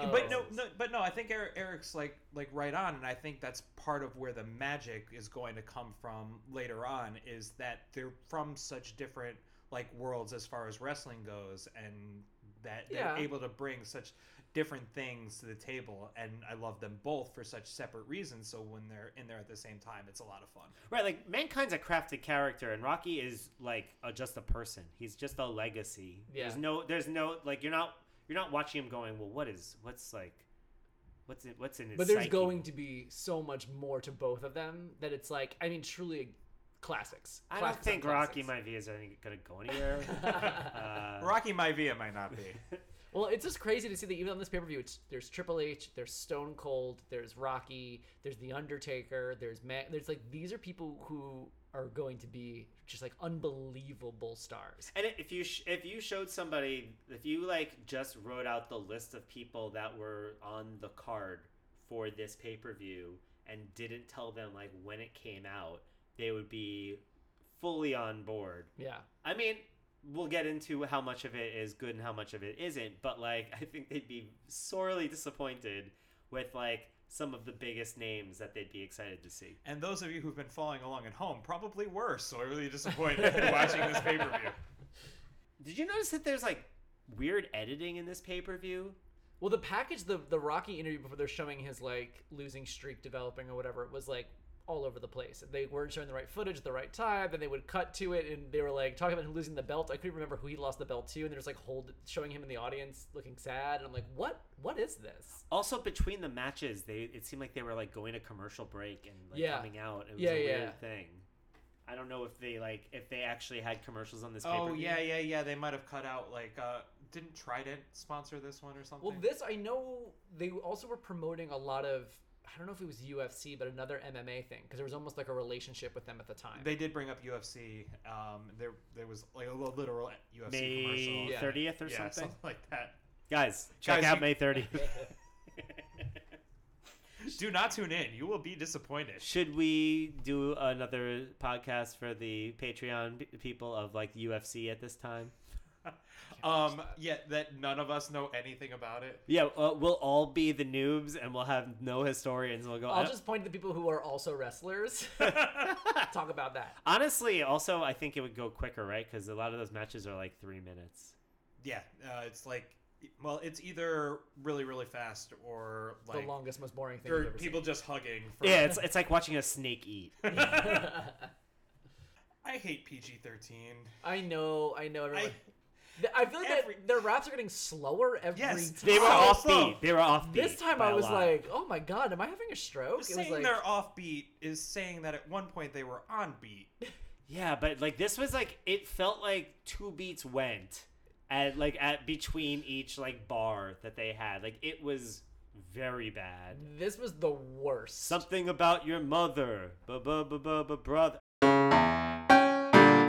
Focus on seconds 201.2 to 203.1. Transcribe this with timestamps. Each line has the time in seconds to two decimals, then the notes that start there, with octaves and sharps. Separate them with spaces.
201.42 C#3
201.71 E2
202.30 C#4 G5
202.73 A#2 D3 G3